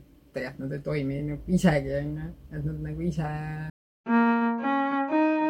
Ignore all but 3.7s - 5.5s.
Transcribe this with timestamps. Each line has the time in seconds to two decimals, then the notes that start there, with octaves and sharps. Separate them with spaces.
4.08 A#3
4.59 C#4
5.09 D#4